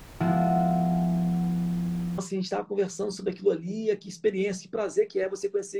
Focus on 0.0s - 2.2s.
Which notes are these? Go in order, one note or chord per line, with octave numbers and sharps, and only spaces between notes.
F3 G#3 B3 E4 F#4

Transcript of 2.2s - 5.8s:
assim, a gente estava conversando sobre aquilo ali, que experiência, que prazer que é você conhecer